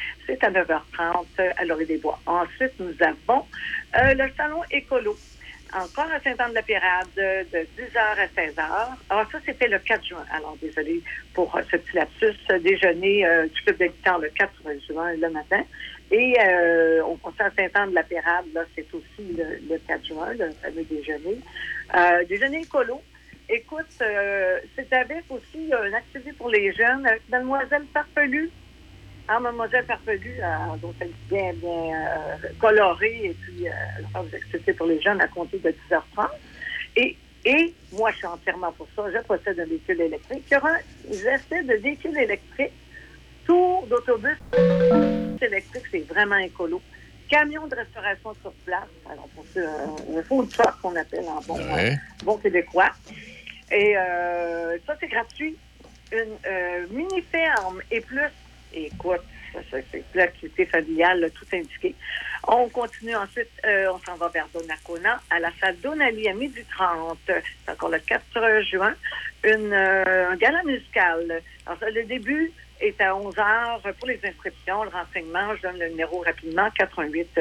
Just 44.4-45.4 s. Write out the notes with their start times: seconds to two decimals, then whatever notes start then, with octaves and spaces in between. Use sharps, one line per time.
44.53 B4
44.57 F3 C#5
44.70 C#5
44.80 B4
44.91 A3 D4
45.02 C#5